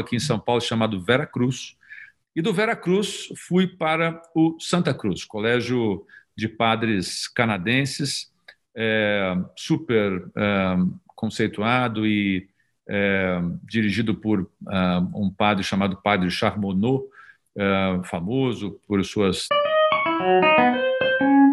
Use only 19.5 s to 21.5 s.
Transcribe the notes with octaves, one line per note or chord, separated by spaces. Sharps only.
D5
D#5
C#6
E4
F#3
D#4
B3
C5
C5
C#4